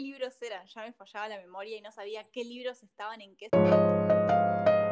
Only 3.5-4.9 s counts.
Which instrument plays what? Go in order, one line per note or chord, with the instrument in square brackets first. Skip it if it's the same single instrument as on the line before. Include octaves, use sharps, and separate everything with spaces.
[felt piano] G#2 F3 C#5
D#5
D#5
F5
D#5